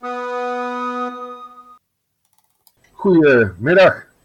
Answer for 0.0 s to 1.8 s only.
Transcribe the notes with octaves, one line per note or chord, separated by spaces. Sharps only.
B3 D#6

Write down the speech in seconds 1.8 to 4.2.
Goedemiddag,